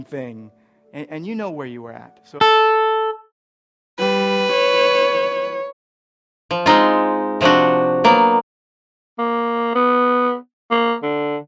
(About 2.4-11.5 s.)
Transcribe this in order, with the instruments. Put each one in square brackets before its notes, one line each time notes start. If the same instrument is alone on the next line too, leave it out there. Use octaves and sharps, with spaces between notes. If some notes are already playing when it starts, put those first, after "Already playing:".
[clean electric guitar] A4
[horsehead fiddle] G3 [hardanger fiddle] B4
[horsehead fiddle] C#5
[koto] F3
G#3 C4 D#4 F4
C3 F3 C4 D4 F#4
F#3 A#3 B3
[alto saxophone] A#3
B3
A#3
D3